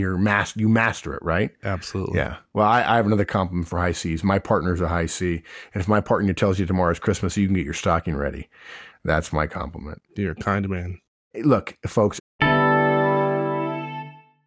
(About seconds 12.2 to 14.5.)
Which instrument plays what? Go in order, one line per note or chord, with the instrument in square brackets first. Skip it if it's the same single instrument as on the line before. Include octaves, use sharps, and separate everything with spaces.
[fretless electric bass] D3 B3 [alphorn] G3 [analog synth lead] E4 [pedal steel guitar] A4